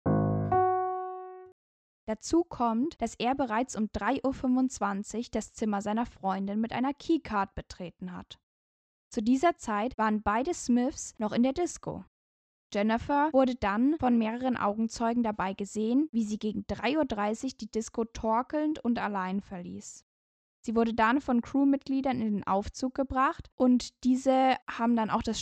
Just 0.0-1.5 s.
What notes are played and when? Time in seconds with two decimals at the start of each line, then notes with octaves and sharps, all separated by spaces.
0.06 G#1
0.52 F#4